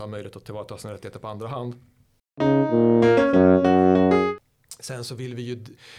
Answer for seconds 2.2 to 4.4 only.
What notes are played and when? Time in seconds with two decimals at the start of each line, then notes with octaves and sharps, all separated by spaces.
2.40 C#3 D#4
2.71 A#2
3.02 A#3
3.17 C#4
3.33 F#2 C#4
3.64 F#2 F#4
3.95 F#4
4.11 G#4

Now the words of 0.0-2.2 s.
har möjlighet att tillvarata sina rättigheter på andra hand.